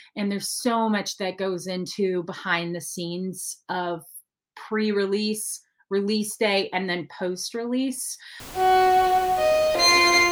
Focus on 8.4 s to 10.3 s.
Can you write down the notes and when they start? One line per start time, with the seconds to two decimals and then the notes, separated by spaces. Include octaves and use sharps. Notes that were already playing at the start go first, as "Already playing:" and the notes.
8.57 F#4
9.38 D#5
9.78 F4 C7